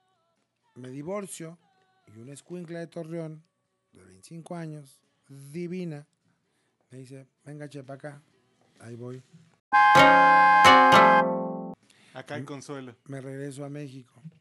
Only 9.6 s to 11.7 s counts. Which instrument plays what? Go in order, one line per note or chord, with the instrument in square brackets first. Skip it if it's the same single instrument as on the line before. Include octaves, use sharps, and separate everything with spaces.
[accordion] G#5 C6 G6
[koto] F3 C#4 D#4
C4 F#4 D5
F3 G3 A3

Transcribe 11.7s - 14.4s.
Acá hay consuelo. Me regreso a México.